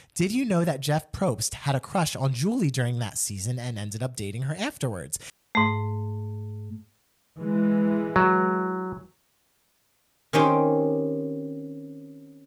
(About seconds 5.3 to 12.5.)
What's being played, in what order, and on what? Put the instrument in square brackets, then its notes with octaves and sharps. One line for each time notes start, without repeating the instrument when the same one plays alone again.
[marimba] G#2 A3
[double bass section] E3 G#3
[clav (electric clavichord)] F#3
[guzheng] D#3 C4 C#4 G4